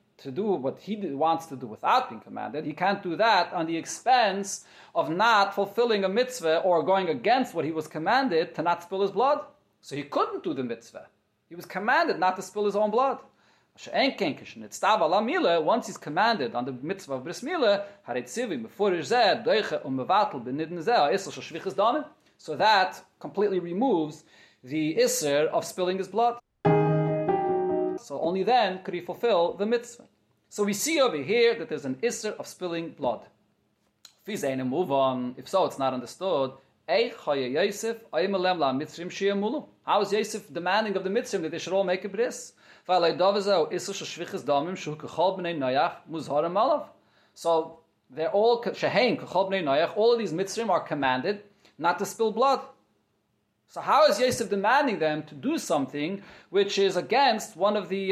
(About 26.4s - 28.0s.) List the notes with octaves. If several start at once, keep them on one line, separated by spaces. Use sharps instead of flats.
D#3 G#4
D#4
D#4
F#3 G4
F#3
D#4